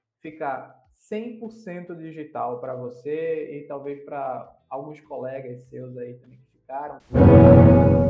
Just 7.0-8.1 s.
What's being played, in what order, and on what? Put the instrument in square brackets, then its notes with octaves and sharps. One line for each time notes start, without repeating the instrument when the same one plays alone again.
[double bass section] F#1 E2 B2 B3 C#4